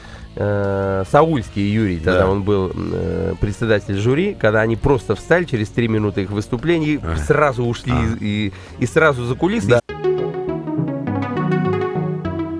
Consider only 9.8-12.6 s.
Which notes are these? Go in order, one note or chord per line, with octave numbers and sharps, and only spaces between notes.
D#2 G#4
F#4
C#3 E3 G#4
F#4
D#2 E4
D#4
C#3 E3
C#4
G#2 B3
C#4
B3
D#3 F#3 F#4
F#4
G#2 F#4
G#4
F#4
D#3 F#3
F#2 E4
E4